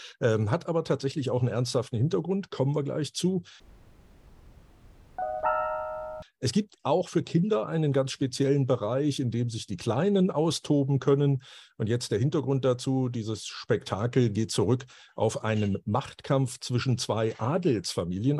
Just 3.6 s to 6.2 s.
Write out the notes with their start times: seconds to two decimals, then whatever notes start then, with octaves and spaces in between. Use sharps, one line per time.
5.18 D#5 F#5
5.43 D#5 F#5 A5 A#5 E6 F6